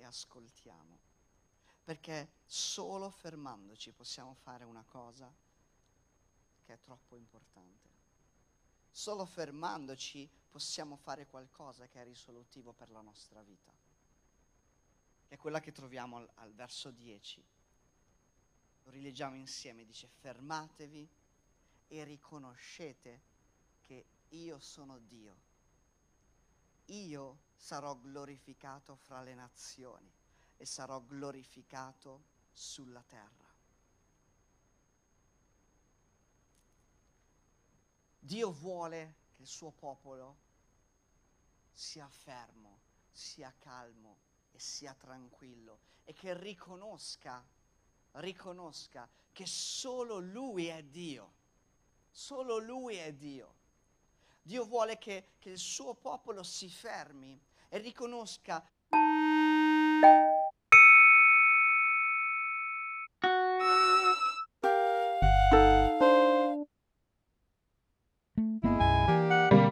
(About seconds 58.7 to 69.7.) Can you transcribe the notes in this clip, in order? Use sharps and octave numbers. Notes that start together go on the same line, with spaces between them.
D#4 A5
D#5 G5
E6 C#7 D#7
F#4
E6
G4 A#4 F5
G1 F#5
D#4 A4
D4 C5
A3
G1 G#3 A#3 B3 E4
B1 F#2 G#5
E3 A#3 D4 G4
F#5
B2 D3 G3 A#3 C4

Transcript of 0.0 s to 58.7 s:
ascoltiamo. Perché solo fermandoci possiamo fare una cosa che è troppo importante. Solo fermandoci possiamo fare qualcosa che è risolutivo per la nostra vita. Che è quella che troviamo al, al verso 10. Lo rileggiamo insieme, dice fermatevi e riconoscete che io sono Dio io sarò glorificato fra le nazioni e sarò glorificato sulla terra. Dio vuole che il suo popolo sia fermo, sia calmo e sia tranquillo e che riconosca, riconosca che solo Lui è Dio, solo Lui è Dio. Dio vuole che, che il suo popolo si fermi e riconosca